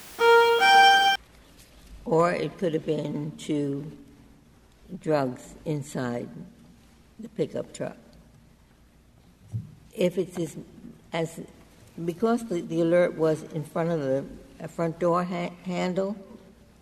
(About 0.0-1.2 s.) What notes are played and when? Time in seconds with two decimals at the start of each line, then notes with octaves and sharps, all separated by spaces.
0.19 A#4
0.60 G5